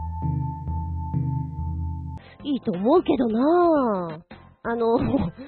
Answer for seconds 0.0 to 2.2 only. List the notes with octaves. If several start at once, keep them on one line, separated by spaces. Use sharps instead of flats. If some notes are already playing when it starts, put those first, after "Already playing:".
Already playing: E2 A5
C3 D#3
E2
C3 D#3
E2